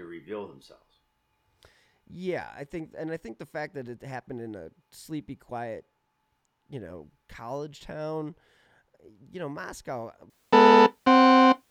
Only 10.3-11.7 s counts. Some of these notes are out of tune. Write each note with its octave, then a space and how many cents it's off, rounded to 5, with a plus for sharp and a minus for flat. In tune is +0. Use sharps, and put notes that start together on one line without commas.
G#3 +25 B3 -5 A4 +25
C4 -5 F#5 +0